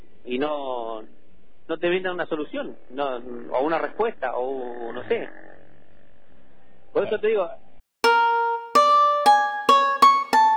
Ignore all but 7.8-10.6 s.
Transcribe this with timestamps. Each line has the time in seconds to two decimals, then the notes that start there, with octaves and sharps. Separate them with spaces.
8.04 A#4
8.75 D5
9.26 G#5
9.69 C#5
10.02 C#6
10.33 A5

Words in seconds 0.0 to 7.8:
y no no te brindan una solución, no, o una respuesta, o no sé. Por eso te digo,